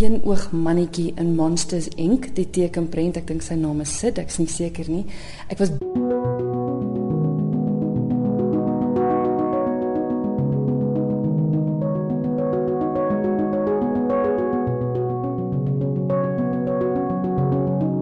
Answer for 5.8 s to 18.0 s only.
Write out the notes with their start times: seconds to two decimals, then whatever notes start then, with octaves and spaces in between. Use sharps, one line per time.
5.81 F#4
5.95 B3
6.10 B4
6.25 B2
6.39 F#4
6.53 B3
6.68 C#4
6.82 G#3
6.96 F#4
7.10 D#3
7.24 C#4
7.39 G#3
7.53 B3
7.67 G#3
7.82 D#4
7.96 B2
8.10 B3
8.25 G#3
8.39 F#4
8.53 D#4
8.67 B3
8.82 B3
8.96 F#4
9.10 D#4
9.25 F#4
9.39 D#4
9.53 C#5
9.67 B3
9.82 F#4
9.95 D#4
10.10 B3
10.24 G#3
10.38 C#3
10.52 C#3
10.68 B3
10.81 G#3
10.96 D#4
11.10 G#3
11.24 D#3
11.38 D#3
11.53 D#4
11.67 G#3
11.82 C#5
11.95 F#4
12.10 B3
12.24 B3
12.38 C#5
12.53 F#4
12.68 F#4
12.81 D#4
12.96 C#5
13.10 G#3
13.24 F#4
13.39 D#4
13.53 C#5
13.67 G#4
13.82 B3
13.95 B3
14.10 C#5
14.24 G#4
14.38 F#4
14.53 B3
14.67 B2
14.81 B2
14.95 F#4
15.10 B3
15.24 C#4
15.38 F#3
15.52 C#3
15.67 C#3
15.81 C#4
15.96 F#3
16.10 C#5
16.24 F#4
16.38 B3
16.53 B3
16.67 C#5
16.81 F#4
16.95 C#4
17.10 F#3
17.24 F#4
17.38 C#3
17.52 C#4
17.67 F#3
17.81 D#4